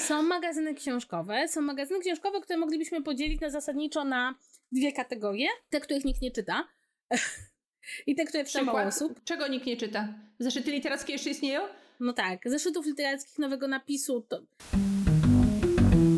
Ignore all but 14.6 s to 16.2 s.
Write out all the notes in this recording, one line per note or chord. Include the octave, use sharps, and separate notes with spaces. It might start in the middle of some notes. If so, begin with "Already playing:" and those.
G3
D#3
G1
G#3
F4
F#1
E3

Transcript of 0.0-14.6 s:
Są magazyny książkowe. Są magazyny książkowe, które moglibyśmy podzielić na zasadniczo na dwie kategorie. Te, których nikt nie czyta. I te, które czyta mało osób. Czego nikt nie czyta? Zeszyty literackie jeszcze istnieją? No tak, zeszytów literackich nowego napisu, to,